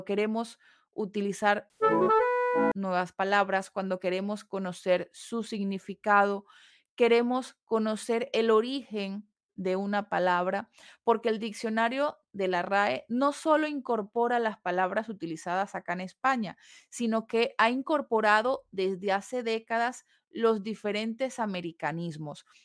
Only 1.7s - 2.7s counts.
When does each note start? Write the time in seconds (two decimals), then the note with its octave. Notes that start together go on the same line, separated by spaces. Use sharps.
1.82 C#3 E3 A3 A4
1.91 E4
2.00 F#4
2.08 A4
2.18 B4
2.53 E3 A3 C#4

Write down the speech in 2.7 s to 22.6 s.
nuevas palabras, cuando queremos conocer su significado, queremos conocer el origen de una palabra, porque el diccionario de la RAE no solo incorpora las palabras utilizadas acá en España, sino que ha incorporado desde hace décadas los diferentes americanismos,